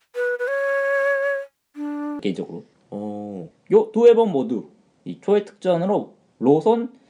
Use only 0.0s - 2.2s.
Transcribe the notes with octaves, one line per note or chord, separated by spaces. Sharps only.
B4
B4
C#5
D4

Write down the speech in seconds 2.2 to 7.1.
개인적으로. 어. 요 두 앨범 모두 이 초회 특전으로 로손